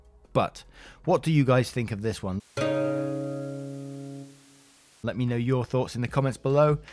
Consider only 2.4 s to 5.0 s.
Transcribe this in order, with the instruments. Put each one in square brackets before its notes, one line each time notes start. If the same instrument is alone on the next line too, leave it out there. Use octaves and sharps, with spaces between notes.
[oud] C#3 D#4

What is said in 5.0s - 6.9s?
Let me know your thoughts in the comments below,